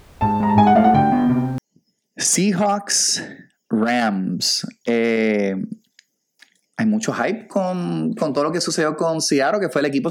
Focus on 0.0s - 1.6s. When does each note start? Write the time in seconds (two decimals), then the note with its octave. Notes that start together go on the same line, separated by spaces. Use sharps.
0.21 G#2 A5
0.40 G#3 A#5
0.49 A5
0.57 G#2 G#5
0.67 F#5
0.75 A3 F5
0.84 F#5
0.94 D3 G5
1.12 B3
1.29 C3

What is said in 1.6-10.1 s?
Seahawks, Rams. Eh, hay mucho hype con, con todo lo que sucedió con Seattle, que fue el equipo